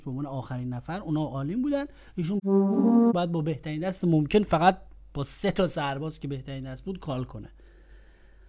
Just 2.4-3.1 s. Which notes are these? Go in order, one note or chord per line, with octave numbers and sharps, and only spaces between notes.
G3
A3
C#4
A#3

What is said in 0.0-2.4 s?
به عنوان آخرین نفر اونا all in بودن. ایشون